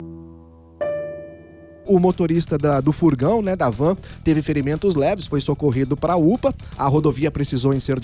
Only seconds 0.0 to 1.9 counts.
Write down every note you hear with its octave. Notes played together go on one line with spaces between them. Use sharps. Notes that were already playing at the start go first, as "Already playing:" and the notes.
Already playing: E2 E3
D5